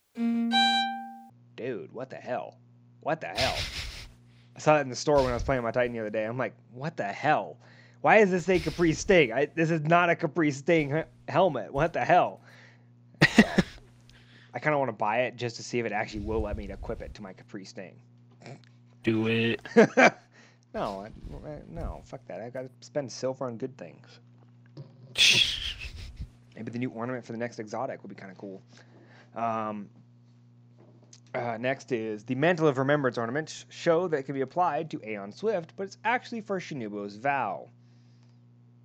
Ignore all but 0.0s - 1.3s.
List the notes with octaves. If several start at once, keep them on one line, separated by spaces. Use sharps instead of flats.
A#3
G5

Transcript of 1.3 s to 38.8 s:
dude, what the hell? What the hell? I saw that in the store when I was playing my Titan the other day. I'm like, what the hell? Why is this a Khepri Sting? I, this is not a Khepri Sting helmet. What the hell? I kind of want to buy it just to see if it actually will let me equip it to my Khepri Sting. Do it. no, I, no, fuck that. I got to spend silver on good things. Maybe the new ornament for the next exotic would be kind of cool. Um, uh, next is the Mantle of Remembrance ornament show that it can be applied to Aeon Swift, but it's actually for Shinobu's vow.